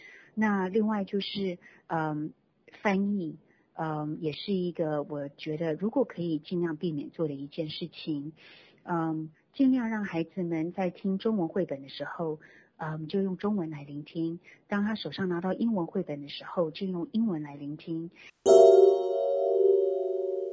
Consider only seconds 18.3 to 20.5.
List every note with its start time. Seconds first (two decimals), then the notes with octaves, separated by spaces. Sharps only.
18.46 F#4 G4 A#4 C#5 E5 F5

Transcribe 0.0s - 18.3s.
那另外就是，嗯，翻译，嗯，也是一个我觉得如果可以尽量避免做的一件事情，嗯，尽量让孩子们在听中文绘本的时候，啊，我们，就用中文来聆听；当他手上拿到英文绘本的时候，就用英文来聆听。